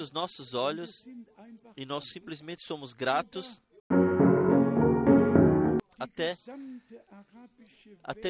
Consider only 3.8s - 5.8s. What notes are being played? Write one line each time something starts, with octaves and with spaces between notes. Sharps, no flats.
F#2 F#3 C#4 A#4
F#1 F#2 C#3 F#3
C#3 A#3 C#4
D#2 C#3 A#3 F#4 A#4
F#2 C#3 A#3 C#4
D#2 D#3 F#3 C#4
A#3 F#4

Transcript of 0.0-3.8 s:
dos nossos olhos e nós simplesmente somos gratos